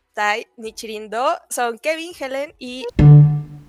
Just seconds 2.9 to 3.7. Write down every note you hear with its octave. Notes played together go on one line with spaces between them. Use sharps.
D3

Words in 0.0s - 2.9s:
Tai Nichirindo, son Kevin, Helen y